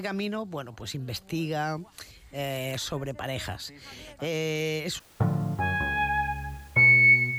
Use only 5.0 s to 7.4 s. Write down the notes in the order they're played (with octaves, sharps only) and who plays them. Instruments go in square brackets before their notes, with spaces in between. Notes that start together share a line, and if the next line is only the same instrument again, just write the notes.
[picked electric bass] A2 D3 F3
[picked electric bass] F#2 [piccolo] G#5
[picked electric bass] C#2
[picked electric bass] B2 [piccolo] C#7